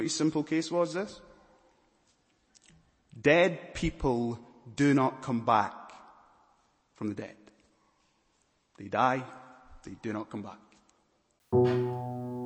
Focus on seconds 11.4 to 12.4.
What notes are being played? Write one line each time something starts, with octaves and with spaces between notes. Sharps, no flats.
B2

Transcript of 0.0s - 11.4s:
his simple case was this? Dead people do not come back from the dead. They die, they do not come back.